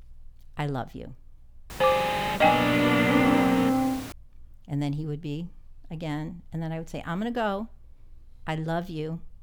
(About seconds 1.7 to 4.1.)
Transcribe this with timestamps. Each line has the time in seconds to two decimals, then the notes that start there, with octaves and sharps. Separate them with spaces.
1.80 G3 G#4 C5 D6
2.40 B2 F#3 A#3 B3 D4 D#5 G5 G#5
3.08 C4